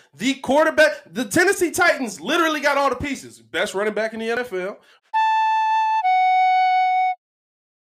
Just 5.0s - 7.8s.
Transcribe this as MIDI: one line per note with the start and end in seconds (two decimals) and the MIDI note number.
5.14 6.03 81
6.03 7.11 78